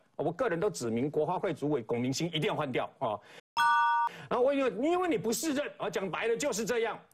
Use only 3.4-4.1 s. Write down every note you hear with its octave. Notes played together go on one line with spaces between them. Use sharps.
A#5 D6 F#6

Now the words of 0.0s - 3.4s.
我个人都指明国花会主委龚明鑫一定要换掉啊。